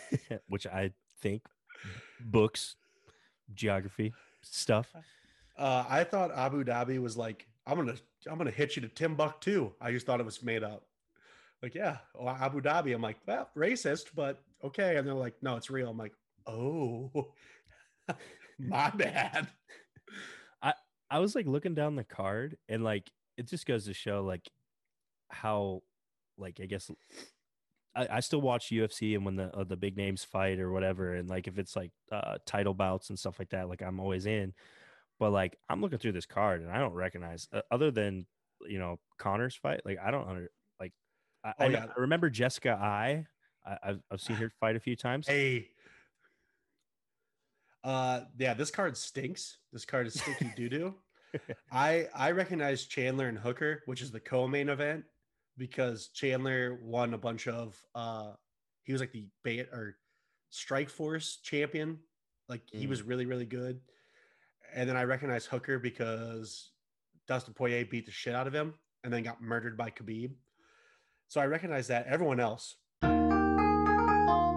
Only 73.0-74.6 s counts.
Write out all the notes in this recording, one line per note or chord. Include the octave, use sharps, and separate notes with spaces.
D#2 D#3 F4
G4
G#4
G#4
A#4
G#4
F4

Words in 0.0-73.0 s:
which I think books, geography stuff. Uh, I thought Abu Dhabi was like, I'm gonna I'm gonna hit you to Timbuktu. I just thought it was made up. Like, yeah, Abu Dhabi. I'm like, well, racist, but okay. And they're like, no, it's real. I'm like, oh, my bad. I I was like looking down the card and like it just goes to show like how like I guess I, I still watch UFC and when the uh, the big names fight or whatever and like if it's like uh title bouts and stuff like that like I'm always in but like I'm looking through this card and I don't recognize uh, other than you know Conor's fight like I don't under like I, Oh, I. I remember Jessica I, I I've, I've seen her fight a few times Hey, Uh, yeah, this card stinks. This card is stinky doo doo. I I recognize Chandler and Hooker, which is the co-main event, because Chandler won a bunch of. uh He was like the Bellator Strike Force champion. Like he Mm. was really really good. And then I recognize Hooker because Dustin Poirier beat the shit out of him and then got murdered by Khabib. So I recognize that. Everyone else